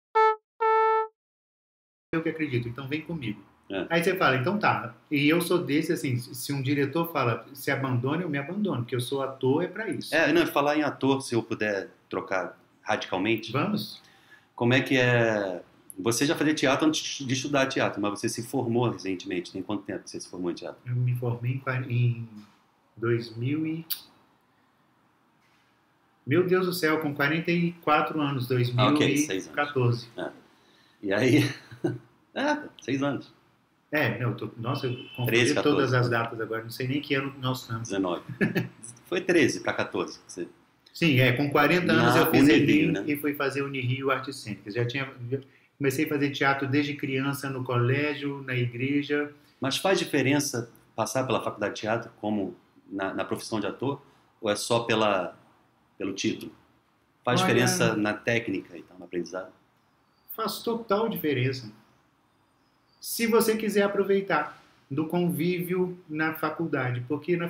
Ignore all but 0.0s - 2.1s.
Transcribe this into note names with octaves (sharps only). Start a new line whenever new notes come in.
A4
A4